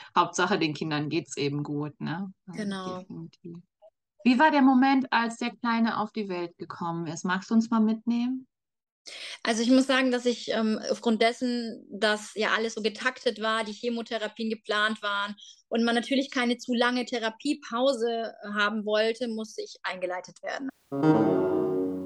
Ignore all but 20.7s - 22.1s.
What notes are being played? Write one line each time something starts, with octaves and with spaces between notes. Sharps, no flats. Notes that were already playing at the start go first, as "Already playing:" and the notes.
C#3
D#3
A2
F#2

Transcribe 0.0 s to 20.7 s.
Hauptsache den Kindern geht es eben gut, ne? Also genau. Definitiv. Wie war der Moment, als der Kleine auf die Welt gekommen ist? Magst du uns mal mitnehmen? Also ich muss sagen, dass ich ähm, aufgrund dessen, dass ja alles so getaktet war, die Chemotherapien geplant waren und man natürlich keine zu lange Therapiepause haben wollte, musste ich eingeleitet werden.